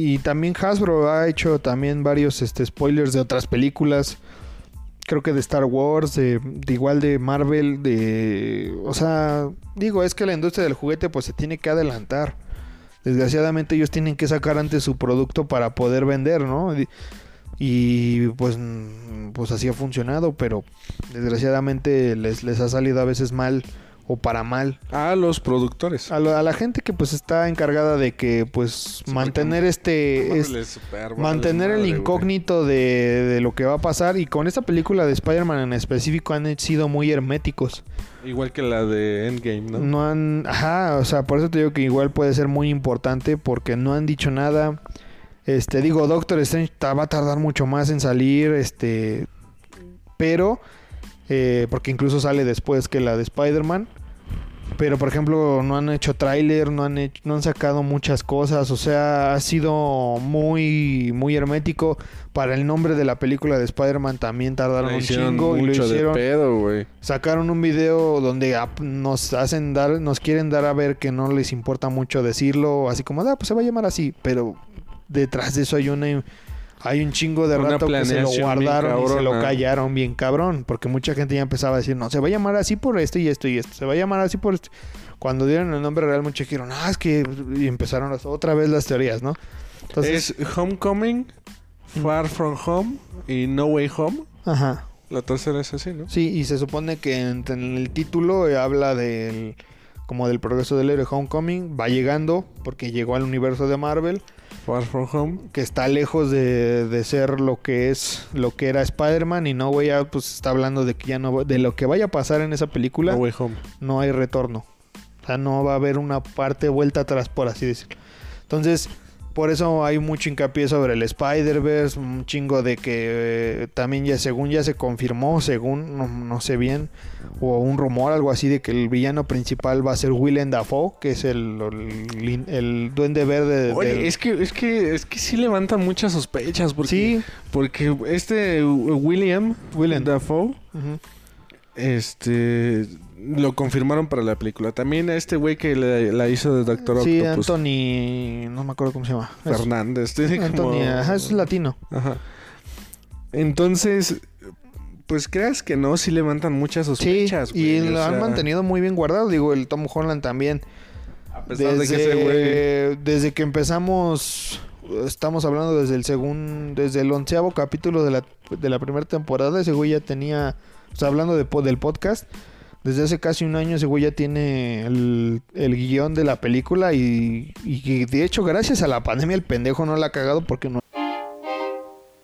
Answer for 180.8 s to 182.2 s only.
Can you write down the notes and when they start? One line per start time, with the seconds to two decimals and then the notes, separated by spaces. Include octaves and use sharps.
180.93 D4 F4 G#4 D5
181.43 D#4 G4 C5